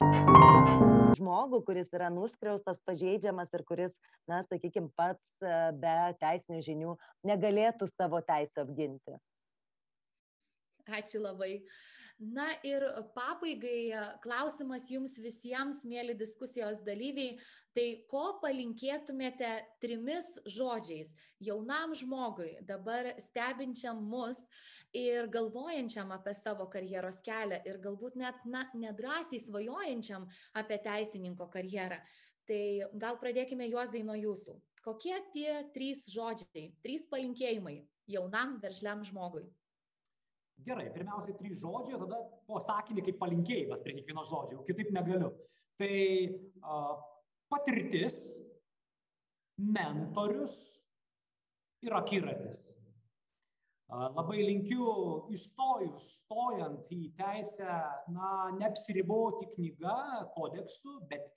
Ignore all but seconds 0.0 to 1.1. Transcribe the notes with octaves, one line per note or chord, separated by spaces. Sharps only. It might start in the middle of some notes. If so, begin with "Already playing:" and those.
G1 A#5
F2 C3 D#3 C#6
C6
A#5
C6
C2
A#2 G#3